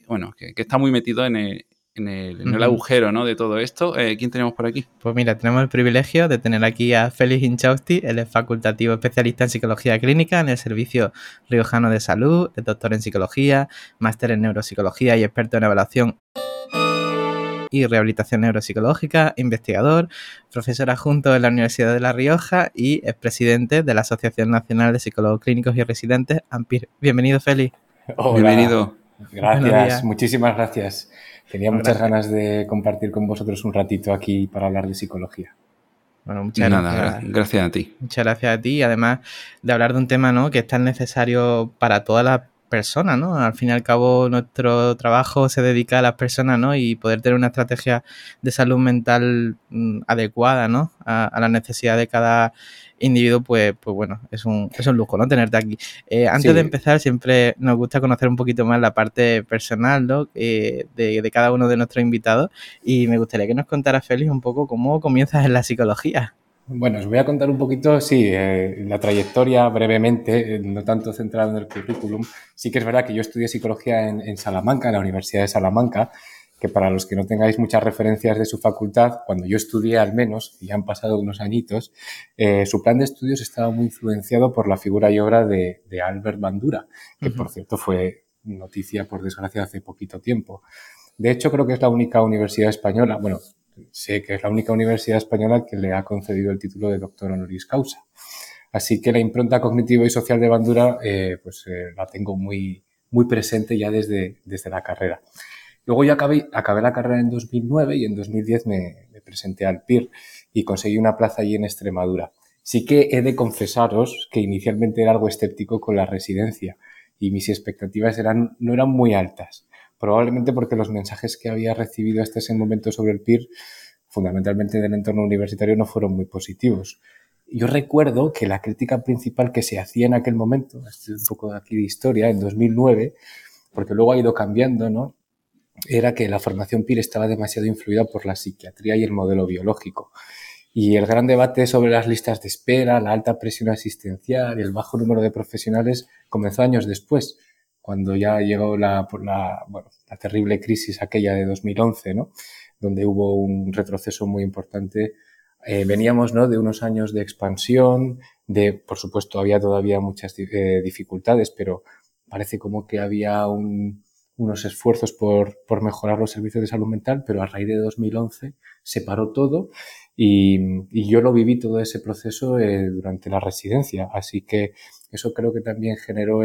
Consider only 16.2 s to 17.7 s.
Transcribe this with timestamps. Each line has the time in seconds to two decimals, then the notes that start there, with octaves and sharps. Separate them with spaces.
16.36 C4 D5
16.74 E3 A3 D4 D#4 D#6
17.13 A4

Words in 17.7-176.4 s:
y rehabilitación neuropsicológica, investigador, profesor adjunto en la Universidad de La Rioja y es presidente de la Asociación Nacional de Psicólogos Clínicos y Residentes, AMPIR. Bienvenido, Félix. Bienvenido. Gracias, muchísimas gracias. Tenía muchas ganas de compartir con vosotros un ratito aquí para hablar de psicología. Bueno, muchas gracias. gracias a ti. Muchas gracias a ti, además de hablar de un tema ¿no? que es tan necesario para todas las personas, ¿no? Al fin y al cabo, nuestro trabajo se dedica a las personas, ¿no? Y poder tener una estrategia de salud mental mm, adecuada, ¿no? A, a las necesidades de cada individuo, pues, pues bueno, es un, es un lujo, ¿no? Tenerte aquí. Eh, antes de empezar, siempre nos gusta conocer un poquito más la parte personal, ¿no? Eh, de, cada uno de nuestros invitados. Y me gustaría que nos contara, Félix, un poco cómo comienzas en la psicología. Bueno, os voy a contar un poquito, sí, eh, la trayectoria brevemente, no tanto centrado en el currículum. Sí que es verdad que yo estudié psicología en, en Salamanca, en la Universidad de Salamanca, que para los que no tengáis muchas referencias de su facultad, cuando yo estudié al menos, y han pasado unos añitos, eh, su plan de estudios estaba muy influenciado por la figura y obra de, Albert Bandura, que por cierto fue noticia, por desgracia, hace poquito tiempo. De hecho, creo que es la única universidad española, bueno, sé que es la única universidad española que le ha concedido el título de doctor honoris causa. Así que la impronta cognitiva y social de Bandura, eh, pues eh, la tengo muy, muy presente ya desde, desde la carrera. Luego yo acabé, acabé la carrera en 2009 y en 2010 me, presenté al PIR y conseguí una plaza allí en Extremadura. Sí que he de confesaros que inicialmente era algo escéptico con la residencia y mis expectativas eran, no eran muy altas. Probablemente porque los mensajes que había recibido hasta ese momento sobre el PIR, fundamentalmente del entorno universitario, no fueron muy positivos. Yo recuerdo que la crítica principal que se hacía en aquel momento, esto es un poco aquí de historia, en 2009, porque luego ha ido cambiando, ¿no? Era que la formación PIR estaba demasiado influida por la psiquiatría y el modelo biológico. Y el gran debate sobre las listas de espera, la alta presión asistencial y el bajo número de profesionales comenzó años después, cuando ya llegó la, terrible crisis aquella de 2011, ¿no? donde hubo un retroceso muy importante. Eh, veníamos ¿no? de unos años de expansión, de, por supuesto, había todavía muchas eh, dificultades, pero parece como que había un, unos esfuerzos por, por, mejorar los servicios de salud mental, pero a raíz de 2011 se paró todo y, y yo lo viví todo ese proceso eh, durante la residencia. Así que eso creo que también generó